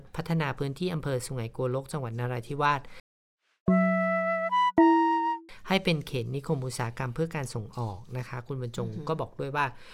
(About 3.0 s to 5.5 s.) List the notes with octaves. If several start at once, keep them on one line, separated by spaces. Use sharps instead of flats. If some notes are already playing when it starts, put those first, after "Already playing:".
F#3 E5
B5
E4 A#5